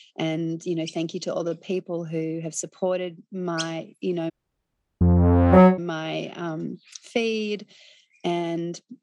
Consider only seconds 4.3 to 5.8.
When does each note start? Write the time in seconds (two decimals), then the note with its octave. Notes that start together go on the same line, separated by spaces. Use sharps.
5.01 F2
5.53 F#3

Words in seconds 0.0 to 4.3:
And you know thank you to all the people who have supported my you know